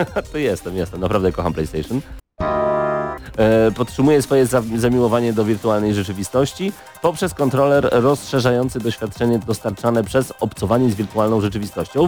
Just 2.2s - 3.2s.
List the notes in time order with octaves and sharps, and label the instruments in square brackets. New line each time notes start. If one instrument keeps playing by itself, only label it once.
[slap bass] D2 [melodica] E4 F4 G4 [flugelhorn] D#5